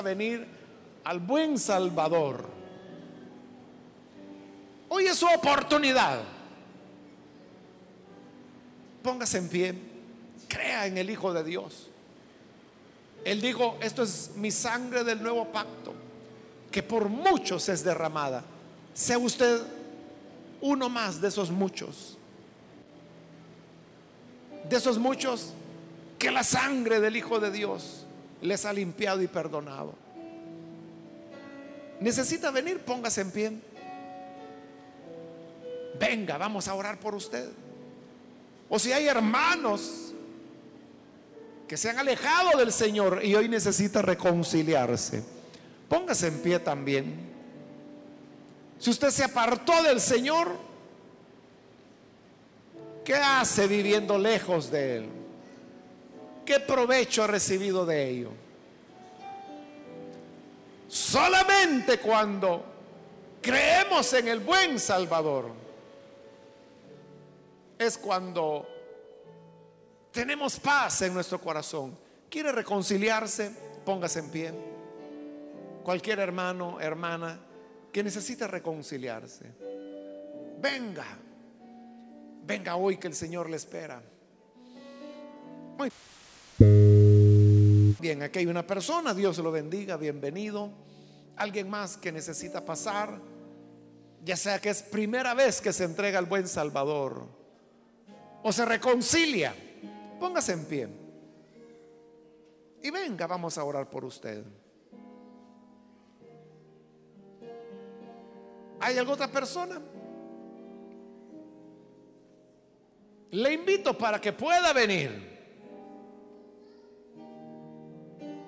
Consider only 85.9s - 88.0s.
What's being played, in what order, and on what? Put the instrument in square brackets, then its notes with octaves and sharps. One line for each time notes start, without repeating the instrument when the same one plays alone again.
[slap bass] G#2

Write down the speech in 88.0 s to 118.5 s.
bien, aquí hay una persona, Dios lo bendiga, bienvenido. Alguien más que necesita pasar, ya sea que es primera vez que se entrega al buen Salvador o se reconcilia, póngase en pie. Y venga, vamos a orar por usted. ¿Hay alguna otra persona? Le invito para que pueda venir.